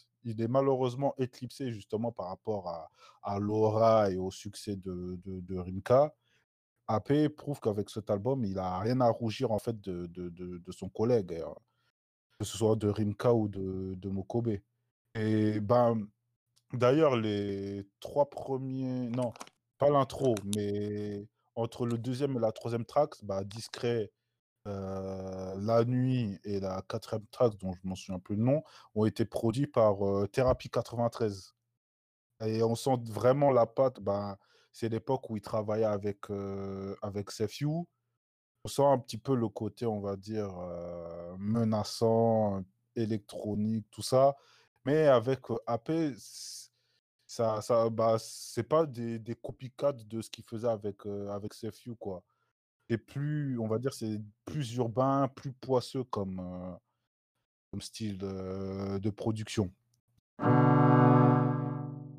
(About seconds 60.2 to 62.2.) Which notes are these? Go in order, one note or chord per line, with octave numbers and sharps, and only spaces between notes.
B2 D3